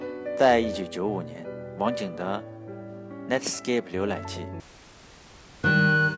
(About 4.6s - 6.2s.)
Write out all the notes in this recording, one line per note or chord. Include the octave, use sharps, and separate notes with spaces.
D#3 G3 F#6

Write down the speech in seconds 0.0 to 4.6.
在一九九五年，网景的 Netscape 浏览器。